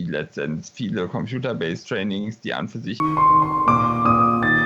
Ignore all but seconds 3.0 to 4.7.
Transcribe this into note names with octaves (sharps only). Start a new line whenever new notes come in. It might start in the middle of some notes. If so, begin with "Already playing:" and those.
Already playing: D#3 C#6
C6
D#3
C6
A#2 D6
A#2 D#6
D#3 A6